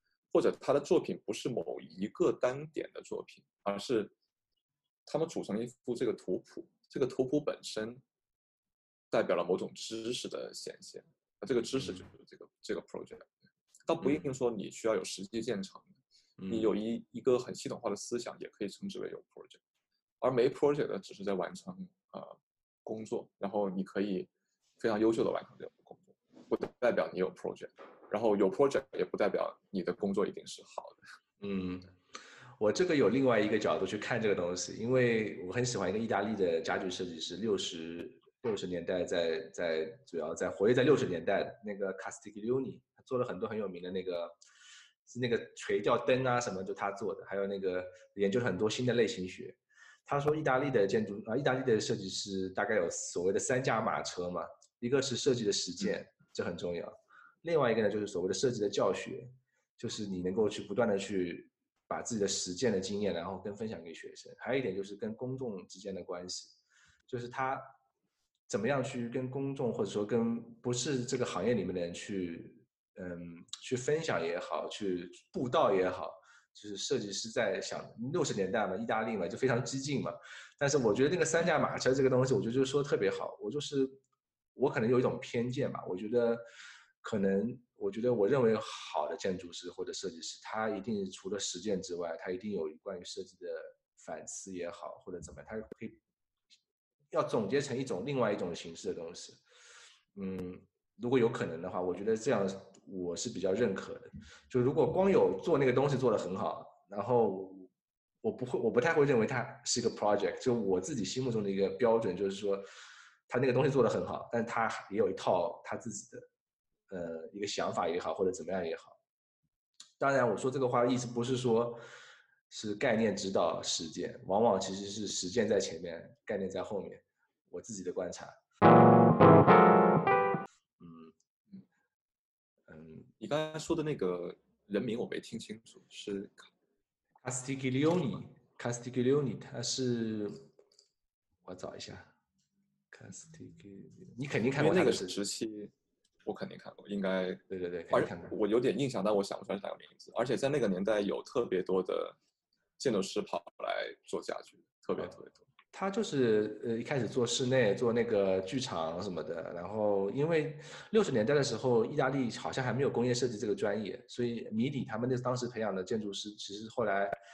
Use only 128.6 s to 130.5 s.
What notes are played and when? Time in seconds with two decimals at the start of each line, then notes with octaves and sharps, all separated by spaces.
128.62 A#2 E3 F#3 G#3
129.20 G#2 C3 D#3 E3
129.47 F3 F#3 G#3 A4 A#4
130.07 G4 B4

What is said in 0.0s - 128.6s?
或者他的作品不是某一个单点的作品，而是他们组成一幅这个图谱，这个图谱本身代表了某种知识的显现，那这个知识就是这个这个 project，倒不一定说你需要有实际建成的。你有一一个很系统化的思想，也可以称之为有 project，而没 project 的只是在完成 呃工作，然后你可以非常优秀的完成这个工作，不代表你有 project，然后有 project 也不代表你的工作一定是好的。嗯，我这个有另外一个角度去看这个东西，因为我很喜欢一个意大利的家具设计师，六十六十年代在在主要在活跃在六十年代那个 Castiglioni，他做了很多很有名的那个。是那个垂吊灯啊，什么就他做的，还有那个研究了很多新的类型学。他说，意大利的建筑啊，意大利的设计师大概有所谓的三驾马车嘛，一个是设计的实践，这很重要；另外一个呢，就是所谓的设计的教学，就是你能够去不断的去把自己的实践的经验，然后跟分享给学生。还有一点就是跟公众之间的关系，就是他怎么样去跟公众或者说跟不是这个行业里面的人去。嗯，去分享也好，去布道也好，就是设计师在想六十年代嘛，意大利嘛就非常激进嘛。但是我觉得那个三驾马车这个东西，我觉得就是说的特别好。我就是我可能有一种偏见吧，我觉得可能我觉得我认为好的建筑师或者设计师，他一定除了实践之外，他一定有关于设计的反思也好，或者怎么样，他可以要总结成一种另外一种形式的东西。嗯。如果有可能的话，我觉得这样我是比较认可的。就如果光有做那个东西做得很好，然后 我不会，我不太会认为它是一个 project。就我自己心目中的一个标准，就是说他那个东西做得很好，但他也有一套他自己的呃一个想法也好，或者怎么样也好。当然，我说这个话的意思不是说是概念指导实践，往往其实是实践在前面，概念在后面。我自己的观察，